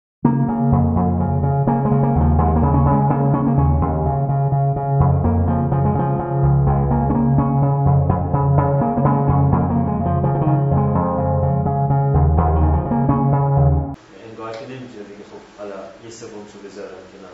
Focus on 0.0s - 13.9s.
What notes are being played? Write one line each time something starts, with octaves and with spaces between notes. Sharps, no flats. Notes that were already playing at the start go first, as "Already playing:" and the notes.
C#3 A#3
C#3
F2
F2
C#3
C#3
C#3 A#3
G#3
C#3
A#3
D#2
F3
D#2 G#3
A#3
C#3
C#4
C#3
G#3
C#3 A#3
C#3 C#4
A#3
D#2 C#4
D#2
C#3
C#3
C#3
C#3
F2
F2 A#3
C#3 F3
C#3 F3
G#3
C#3 F3
C#3
C#2
C#2 G#3
C#3 A#3
C#4
C#3 A#3
C#3 C#4
C#3
F2
F2
C#3
C#3
C#3 A#3
A#3
C#3 G#3
F2 C#4
F2 A#3
A#3
C#3
G#3
C#3
F3
C#3 F3
F3
D#3
C#3
F2
G#3
F2
C#3
C#3
C#3
C#3
D#2
D#2 F3
D#3
C#3
F3
C#3
A#3
C#3 C#4
C#3
D#2